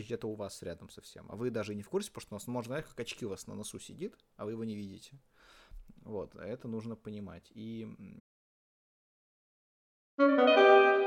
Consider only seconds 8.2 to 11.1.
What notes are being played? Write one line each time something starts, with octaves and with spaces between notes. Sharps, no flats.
C#4
D5
B3
D#5
G4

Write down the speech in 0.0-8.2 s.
где-то у вас рядом совсем, а вы даже не в курсе, потому что у нас, можно, знаете, как очки у вас на носу сидит, а вы его не видите. Вот, это нужно понимать. И